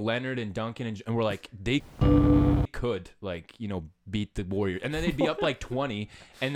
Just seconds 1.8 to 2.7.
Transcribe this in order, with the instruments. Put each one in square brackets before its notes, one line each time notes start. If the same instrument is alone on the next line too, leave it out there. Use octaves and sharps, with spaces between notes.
[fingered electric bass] G1 C2 [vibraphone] D4 B4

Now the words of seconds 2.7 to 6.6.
could like you know beat the warriors. And then they'd be up like 20 and